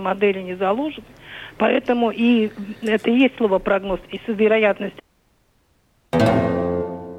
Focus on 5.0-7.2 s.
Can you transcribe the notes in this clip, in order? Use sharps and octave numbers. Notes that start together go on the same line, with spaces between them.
E2
A2
F2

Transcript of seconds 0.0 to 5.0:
модели не заложены. Поэтому и это и есть слово прогноз, и вероятность